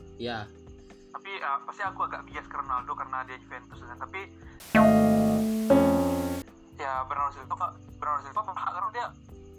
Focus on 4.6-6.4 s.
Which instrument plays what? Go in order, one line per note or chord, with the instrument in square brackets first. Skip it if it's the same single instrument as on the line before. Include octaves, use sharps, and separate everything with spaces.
[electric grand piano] G#1 D#5 F5 [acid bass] A3
[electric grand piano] F2 [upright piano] C#4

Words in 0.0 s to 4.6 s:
ya tapi uh, pasti aku agak bias ke Ronaldo karena dia Juventus kan tapi